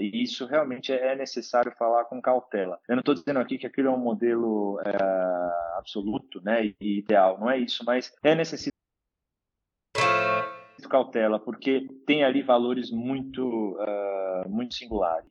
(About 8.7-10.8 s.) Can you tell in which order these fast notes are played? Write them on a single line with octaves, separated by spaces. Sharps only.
A2 A3 F3